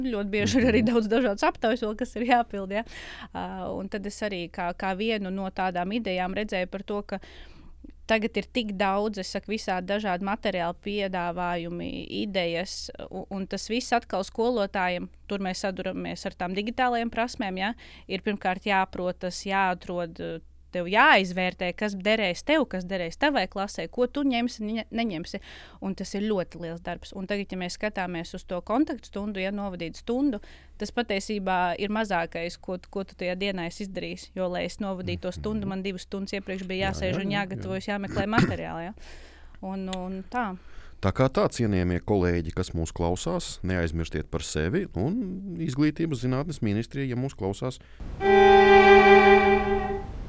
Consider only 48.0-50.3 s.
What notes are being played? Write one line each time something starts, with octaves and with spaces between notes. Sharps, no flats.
G#3 G4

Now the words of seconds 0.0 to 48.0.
Nu, ļoti bieži ir arī mhm. daudz dažādas aptaujas, vēl, kas ir jāpild. Ja? Uh, un tad es arī kā, kā vienu no tādām idejām redzēju par to, ka tagad ir tik daudz, es saku, visādi dažādi materiāli, piedāvājumi, idejas, un, un tas viss atkal skolotājiem, tur mēs saduramies ar tām digitālajām prasmēm, ja, ir pirmkārt jāprot tas, jāatrod tev jāizvērtē, kas derēs tev, kas derēs tavai klasē, ko tu ņemsi, ne, neņemsi. Un tas ir ļoti liels darbs. Un tagad, ja mēs skatāmies uz to kontaktu stundu, ja novadīt stundu, tas patiesībā ir mazākais, ko, ko tu tajā dienā esi izdarījis. Jo, lai es novadītu to stundu, man divas stundas iepriekš bija jāsēž jā, jā, jā, un jāgatavojas, jāmeklē materiāli. Ja? Un, un tā. Tā kā tā cienījamie kolēģi, kas mūs klausās, neaizmirstiet par sevi un izglītības zinātnes ministrija, ja mūs klausās,